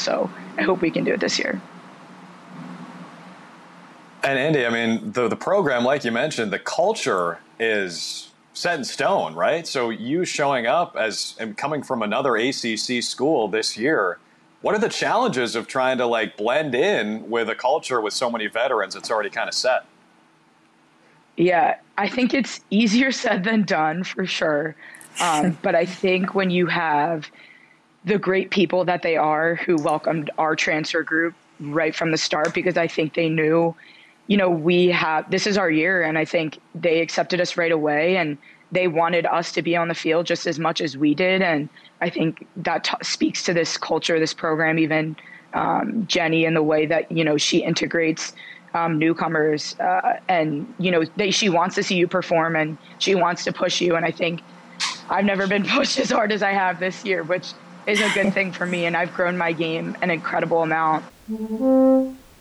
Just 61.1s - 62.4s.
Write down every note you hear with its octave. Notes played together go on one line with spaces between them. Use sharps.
A3
A3
A3
C4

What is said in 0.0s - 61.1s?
So I hope we can do it this year. And Andie I mean the the program like you mentioned the culture is set in stone, right? So you showing up as and coming from another ACC school this year, what are the challenges of trying to like blend in with a culture with so many veterans that's already kind of set? Yeah, I think it's easier said than done for sure. Um, but I think when you have the great people that they are who welcomed our transfer group right from the start, because I think they knew, you know, we have this is our year, and I think they accepted us right away. And they wanted us to be on the field just as much as we did. And I think that t- speaks to this culture, this program, even um, Jenny and the way that, you know, she integrates um, newcomers. Uh, and, you know, they, she wants to see you perform and she wants to push you. And I think I've never been pushed as hard as I have this year, which is a good thing for me. And I've grown my game an incredible amount.